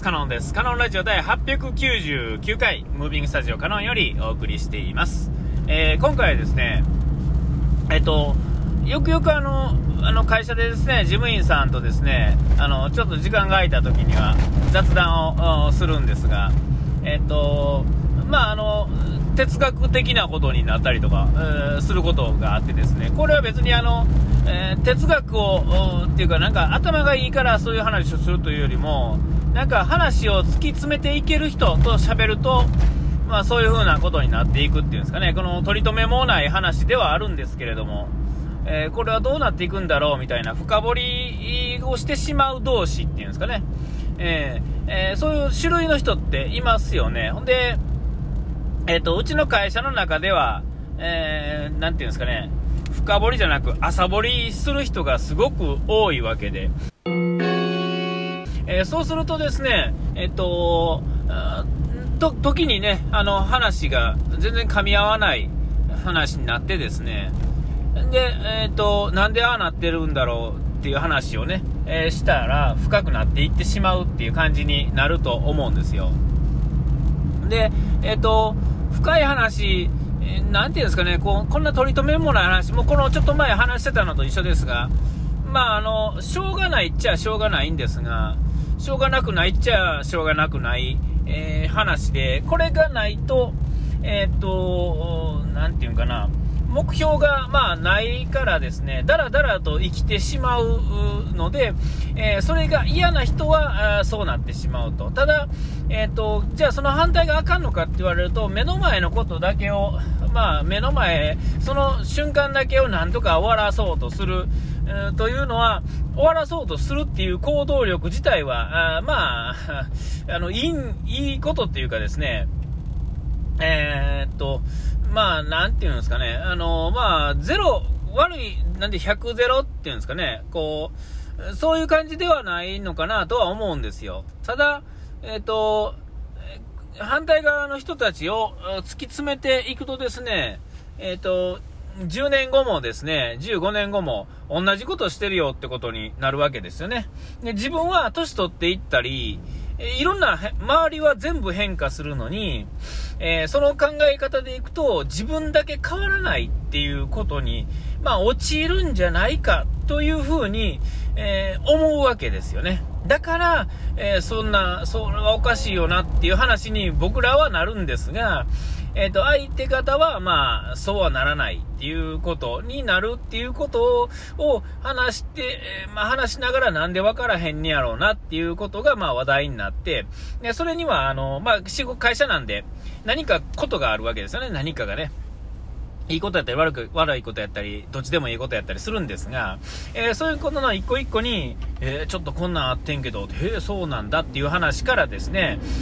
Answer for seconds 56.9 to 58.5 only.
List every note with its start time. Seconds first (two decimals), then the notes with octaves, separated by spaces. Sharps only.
57.06 F3 B4
57.39 C4 C#4 F#4 G#4 G#6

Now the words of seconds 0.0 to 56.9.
カノンです。カノンラジオ第899回、ムービングスタジオカノンよりお送りしています。えー、今回はですね、えっと、よくよくあの、あの会社でですね、事務員さんとですね、あの、ちょっと時間が空いた時には雑談をするんですが、えっと、まあ、あの、哲学的なことになったりとか、えー、することがあってですね、これは別にあの、えー、哲学を、っていうかなんか頭がいいからそういう話をするというよりも、なんか話を突き詰めていける人と喋ると、まあそういう風なことになっていくっていうんですかね、この取り留めもない話ではあるんですけれども、えー、これはどうなっていくんだろうみたいな深掘りをしてしまう同士っていうんですかね、えー、えー、そういう種類の人っていますよね。ほんで、えっ、と、うちの会社の中では、えー、なんていうんですかね、深掘りじゃなく朝掘りする人がすごく多いわけで、